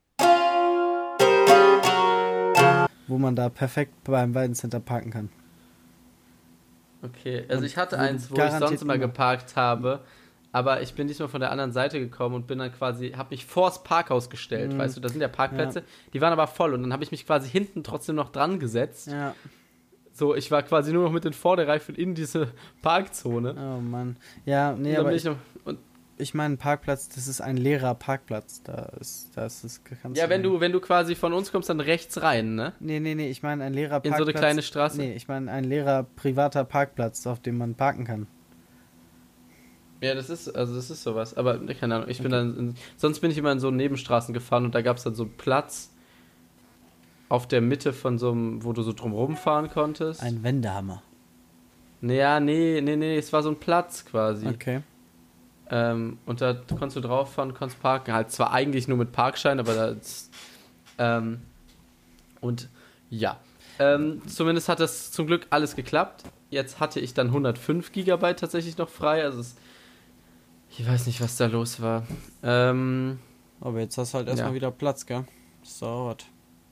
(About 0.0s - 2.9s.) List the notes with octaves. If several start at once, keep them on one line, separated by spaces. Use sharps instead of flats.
C#4 D#4 F4
G3 A#4 C5 D#5
G3 C#4 F4 G#4
F#3 F#4 A#4
C#3 F3 A5